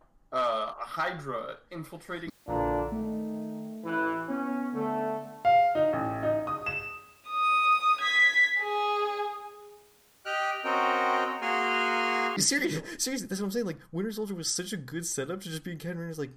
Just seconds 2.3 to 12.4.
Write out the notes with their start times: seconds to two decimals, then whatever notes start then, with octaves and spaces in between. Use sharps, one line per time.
2.48 A#1 A#2 D3 E3 D4 A#5
2.92 D#3 A3
3.85 A1 E3 E4 F#6
4.29 B3 C#4
4.74 D3 A3
5.45 F5
5.75 D#4
5.93 A1
6.23 D#4
6.47 D#6
6.66 E7
7.30 D#6
8.01 G#6 B6
8.59 G#4
10.26 G4 D#5 G5 F6 F#6
10.65 C4 C#4 F#4 A#4 D#5 G5
11.42 A#3 F#4 G#4 G#5 C6 F6